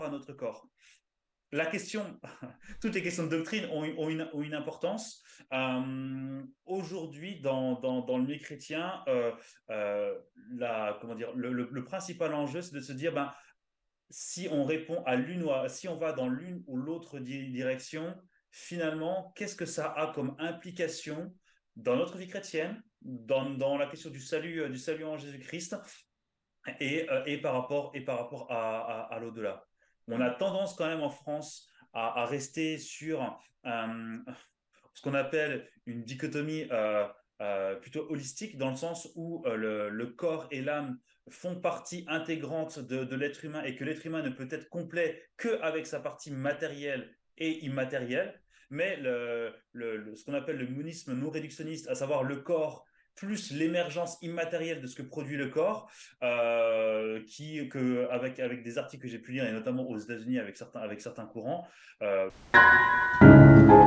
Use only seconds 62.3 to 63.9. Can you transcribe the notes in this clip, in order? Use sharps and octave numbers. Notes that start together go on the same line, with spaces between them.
B5 C6 F#6 G#6 A#6
C#2 A2 G#3 D#4 F6 B6
G#4 C5 G#5 A5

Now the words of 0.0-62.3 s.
à notre corps? La question, toutes les questions de doctrine ont, une, importance. Euh, aujourd'hui, dans, le milieu chrétien, euh, euh, le, principal enjeu, c'est de se dire, ben, si on répond à l'une ou si on va dans l'une ou l'autre direction, finalement, qu'est-ce que ça a comme implication dans notre vie chrétienne, dans, la question du salut, du salut en Jésus-Christ et, par rapport, à l'au-delà? On a tendance quand même en France à, rester sur euh, ce qu'on appelle une dichotomie euh, euh, plutôt holistique, dans le sens où le, corps et l'âme font partie intégrante de, l'être humain et que l'être humain ne peut être complet qu'avec sa partie matérielle et immatérielle. Mais ce qu'on appelle le monisme non réductionniste, à savoir le corps plus l'émergence immatérielle de ce que produit le corps, euh, qui que avec avec des articles que j'ai pu lire et notamment aux États-Unis avec certains avec certains courants, euh,